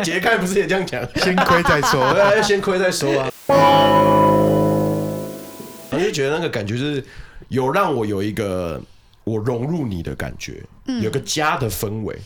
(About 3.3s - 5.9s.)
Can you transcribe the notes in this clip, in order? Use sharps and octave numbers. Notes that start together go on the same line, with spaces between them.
G#1 E3 B3 C#4 F4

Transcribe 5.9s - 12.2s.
我就觉得那个感觉就是。有让我有一个我融入你的感觉，有个家的氛围。